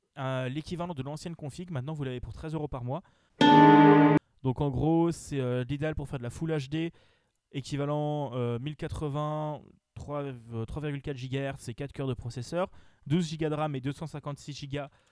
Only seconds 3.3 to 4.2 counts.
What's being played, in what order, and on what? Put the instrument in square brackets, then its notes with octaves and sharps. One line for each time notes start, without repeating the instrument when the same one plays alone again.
[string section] D3 D#3 G#3 [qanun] D4